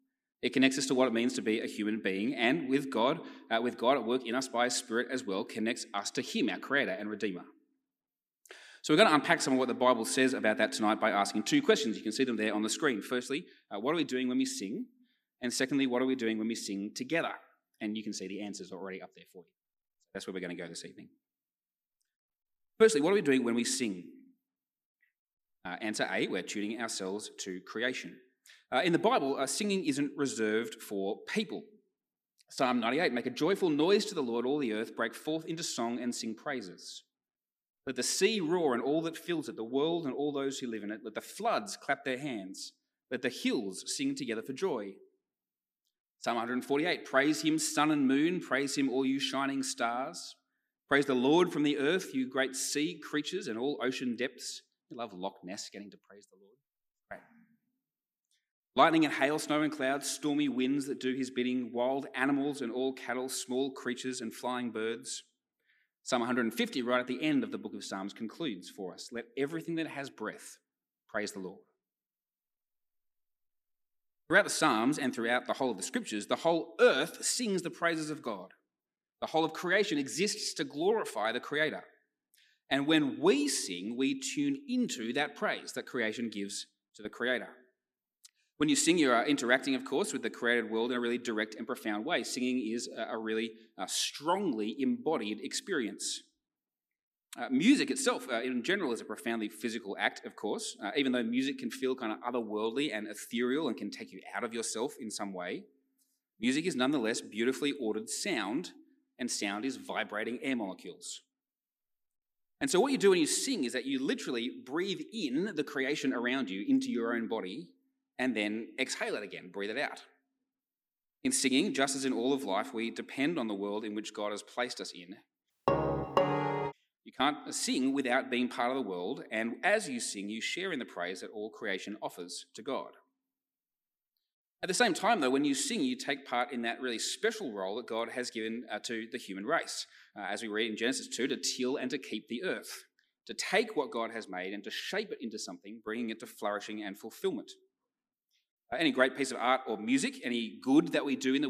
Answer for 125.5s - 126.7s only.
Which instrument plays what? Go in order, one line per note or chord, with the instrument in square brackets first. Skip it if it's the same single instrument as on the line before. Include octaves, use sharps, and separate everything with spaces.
[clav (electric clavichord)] C#2 D#3 G#3 [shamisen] C#5
[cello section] D3 G#4 A#4 [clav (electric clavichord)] F#3 D4 [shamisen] C#5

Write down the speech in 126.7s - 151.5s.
You can't sing without being part of the world, and as you sing, you share in the praise that all creation offers to God. At the same time, though, when you sing, you take part in that really special role that God has given uh, to the human race, uh, as we read in Genesis 2, to till and to keep the earth, to take what God has made and to shape it into something, bringing it to flourishing and fulfillment. Uh, any great piece of art or music, any good that we do in the